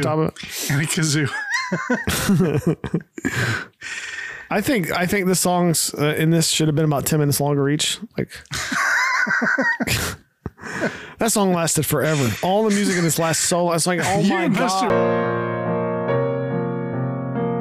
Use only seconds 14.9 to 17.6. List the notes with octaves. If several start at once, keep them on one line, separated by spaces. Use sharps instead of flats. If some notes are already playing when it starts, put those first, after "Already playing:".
Already playing: A#2 F3 A#3 A#4 C5 C#5 D#5
A#2
F3 A#3
C3 A#4 C#5
F3 A#3
C3
F3 A#3